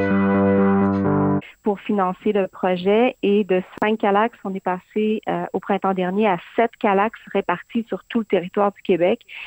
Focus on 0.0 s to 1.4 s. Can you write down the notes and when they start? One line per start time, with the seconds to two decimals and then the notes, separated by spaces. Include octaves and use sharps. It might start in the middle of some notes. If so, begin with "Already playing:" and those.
Already playing: G2 B4
0.11 G3
0.34 G2
0.58 G3
0.81 G2
1.05 D3 G3